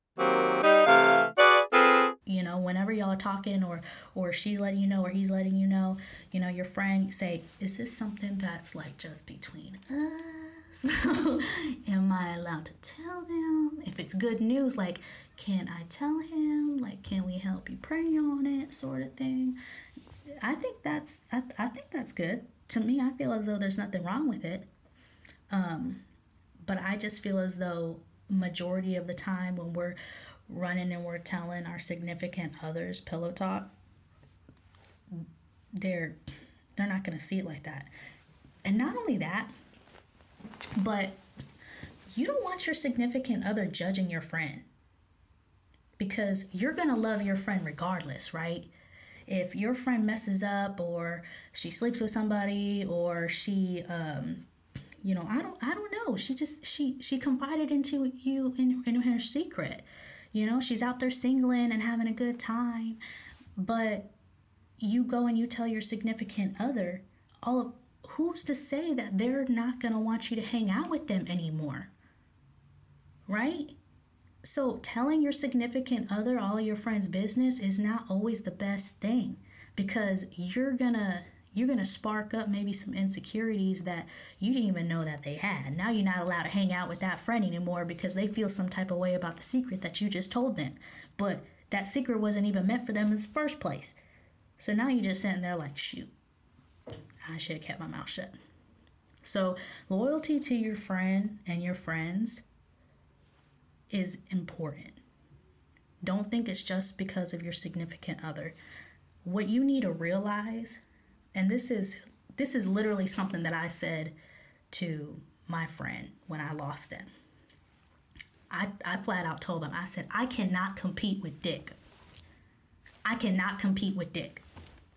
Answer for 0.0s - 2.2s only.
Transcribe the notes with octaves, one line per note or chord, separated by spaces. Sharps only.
D#3 F#3 A#3 C4 G4
G3 D#4
C3 E3 A3 F5
F#4 G#4 B4 D5
C4 F4 G#4 A4 B4